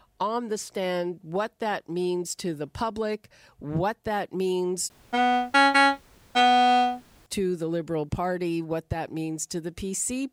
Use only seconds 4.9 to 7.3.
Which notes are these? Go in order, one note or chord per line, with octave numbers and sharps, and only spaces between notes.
B3
C#4
C#4
B3